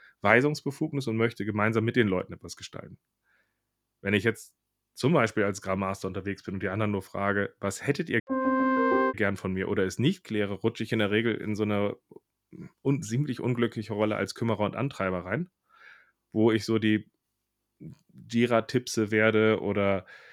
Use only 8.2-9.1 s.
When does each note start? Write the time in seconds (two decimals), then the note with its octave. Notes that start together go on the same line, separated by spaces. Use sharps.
8.29 C4 C5
8.45 C4
8.60 C4
8.76 A#4
8.91 G4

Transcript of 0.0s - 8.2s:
Weisungsbefugnis und möchte gemeinsam mit den Leuten etwas gestalten. Wenn ich jetzt zum Beispiel als Scrum Master unterwegs bin und die anderen nur frage: „Was hättet ihr